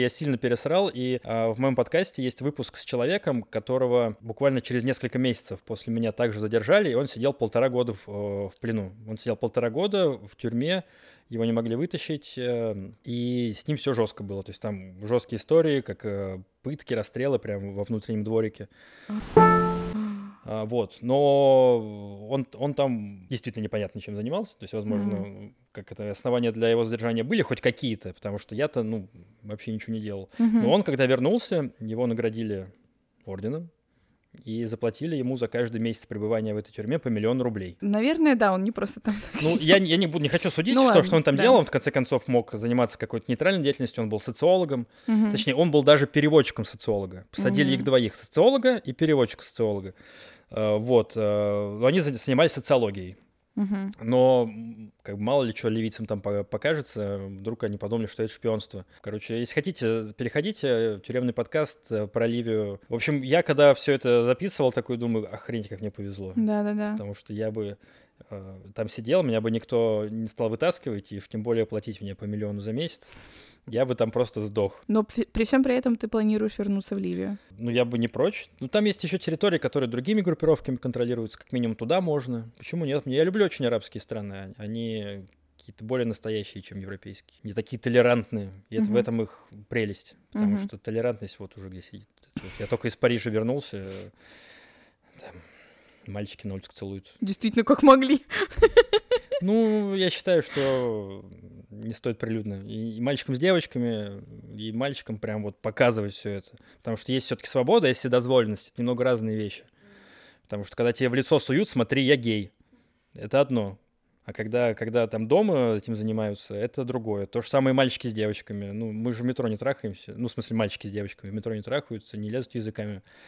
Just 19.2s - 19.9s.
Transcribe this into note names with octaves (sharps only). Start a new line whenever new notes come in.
F3 A4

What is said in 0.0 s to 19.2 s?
Я сильно пересрал, и а, в моем подкасте есть выпуск с человеком, которого буквально через несколько месяцев после меня также задержали, и он сидел полтора года в, э, в плену. Он сидел полтора года в тюрьме, его не могли вытащить, э, и с ним все жестко было. То есть там жесткие истории, как э, пытки, расстрелы прямо во внутреннем дворике.